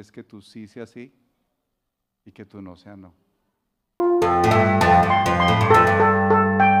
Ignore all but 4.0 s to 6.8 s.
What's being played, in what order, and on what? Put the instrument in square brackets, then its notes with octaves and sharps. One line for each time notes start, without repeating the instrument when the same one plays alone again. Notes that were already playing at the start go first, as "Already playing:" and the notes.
Already playing: [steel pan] F4
[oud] F2 [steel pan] A4
[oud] A2
[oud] G2 [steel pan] E5
[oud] F2 [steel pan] A5
[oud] G2
[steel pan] C6
[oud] F2
[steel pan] C6
[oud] A2
G2
[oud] F2 [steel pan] A4
[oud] G2
[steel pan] A4
A4
G5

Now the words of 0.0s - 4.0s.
es que tú sí sea sí y que tú no sea no.